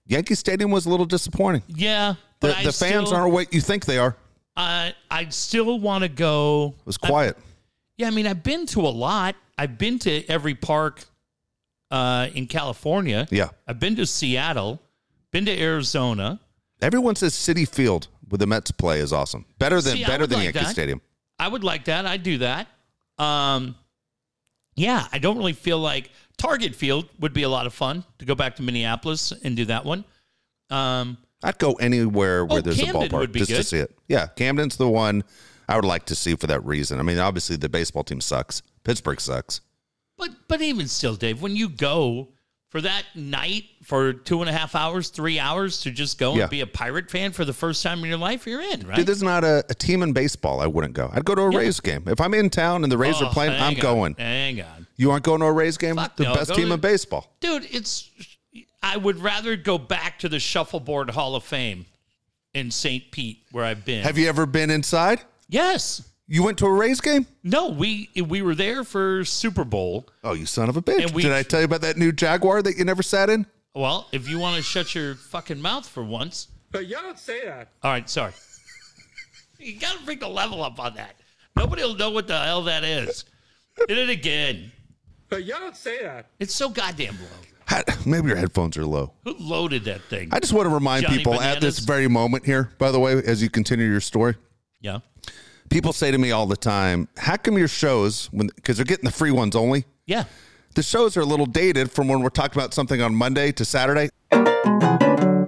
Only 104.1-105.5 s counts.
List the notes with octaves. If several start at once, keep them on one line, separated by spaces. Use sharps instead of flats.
G3 A#3 F#4 A#4 C5 D5
A#4 C5 D5 F5
B2 G#3
C3 E3 F3 G#4 D5 F#5
D2 A#2 C#4 D4 B4 B5
D3 F#3